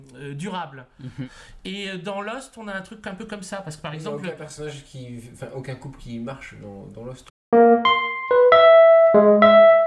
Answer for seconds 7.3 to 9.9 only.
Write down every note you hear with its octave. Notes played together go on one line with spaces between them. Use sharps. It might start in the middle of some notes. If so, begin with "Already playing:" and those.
A#3
C6
B4
E5
G#3
E5